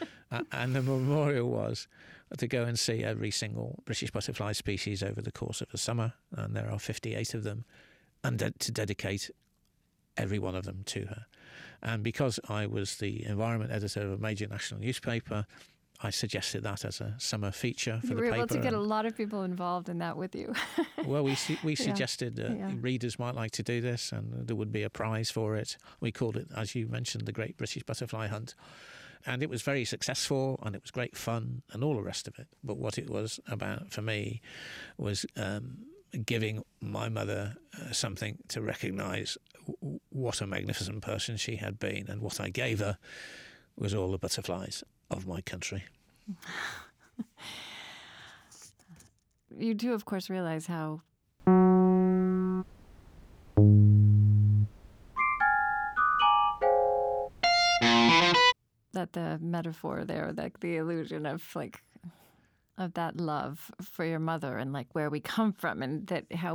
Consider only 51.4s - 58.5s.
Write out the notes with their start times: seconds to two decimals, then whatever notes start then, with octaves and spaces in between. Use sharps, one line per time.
51.47 F#3
53.57 G#2
55.16 C6 D6 C7 D7
55.40 G5 G#5 F6 G#6 A6
55.96 D6 D#6 F#6
56.19 G#5 A#5 D6 D#7 F#7
56.61 G#4 C5 C#5 F5 G5 G#5
57.44 F5
57.82 A#2
58.09 E3
58.21 F3
58.34 B4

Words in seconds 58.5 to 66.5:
that the metaphor there, like the illusion of like of that love for your mother and like where we come from, and that how